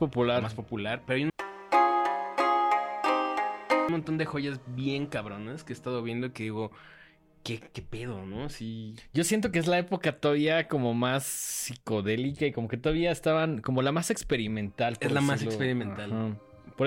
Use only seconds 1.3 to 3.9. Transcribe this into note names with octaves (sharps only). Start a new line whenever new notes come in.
G3
C#4 F4 G#4
G3
C#4 F4 G#4
G#3
C4 D#4 G4
G#3
C4 D#4